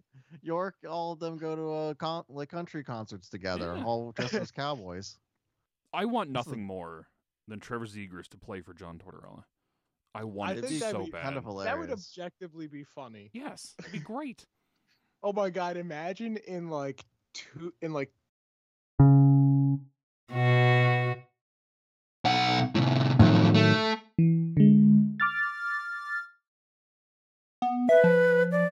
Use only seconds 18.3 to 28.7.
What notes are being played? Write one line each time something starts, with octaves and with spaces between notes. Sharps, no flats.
C#3
B2 F#4
B1 F#5
A2 C3
F#2 A2 D#3 F3 F#3
A3
E3
D3 G#3
D6 F6 A6
B3
B4 E5
F3
D5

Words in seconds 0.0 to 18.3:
York, all of them go to a con- like country concerts together, Yeah. all dressed as cowboys. I want This is- nothing more than Trevor Zegras to play for John Tortorella. I want I it think so be bad. Kind of that would objectively be funny. yes, it'd be great. Oh my god, imagine in like two in like